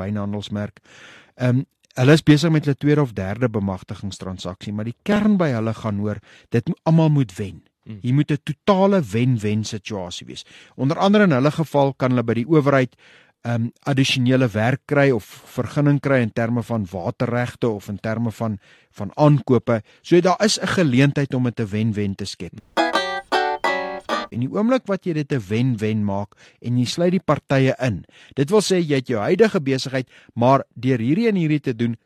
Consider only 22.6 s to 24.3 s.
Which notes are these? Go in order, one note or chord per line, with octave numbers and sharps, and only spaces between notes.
B3 E4 F5 G#5
F#3 G4 G5
D4 F#4 A4 F#5 G5
F#3 G3 C#4 B5
G#3 A#3 B3 D#4 D5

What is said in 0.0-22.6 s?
wynhandelsmerk. Ehm um, hulle is besig met hulle tweede of derde bemagtigingstransaksie, maar die kern by hulle gaan hoor dit almal moet wen. Hmm. Hier moet 'n totale wen-wen situasie wees. Onder andere in hulle geval kan hulle by die owerheid um addisionele werk kry of vergunning kry in terme van waterregte of in terme van van aankope. So daar is 'n geleentheid om dit 'n wen-wen te skep.